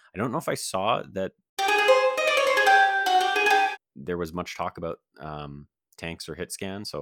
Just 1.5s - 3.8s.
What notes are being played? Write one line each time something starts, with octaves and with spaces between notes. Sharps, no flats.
G4
G#4
G#4
C5
D#5
D5
C#5
C5
G#4
G4
F#4
G4
G#4
G#4
G4